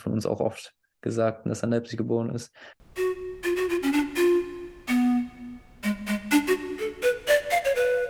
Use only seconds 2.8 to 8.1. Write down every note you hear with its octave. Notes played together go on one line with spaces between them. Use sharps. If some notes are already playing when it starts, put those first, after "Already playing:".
F#4
F4
F#4
F4
C#4
D4
F4
B3
G#3
G#3
D4
F#4
A4
B4
D5
F5
C#5
B4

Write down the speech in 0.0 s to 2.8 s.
von uns auch oft gesagt, dass er in Leipzig geboren ist.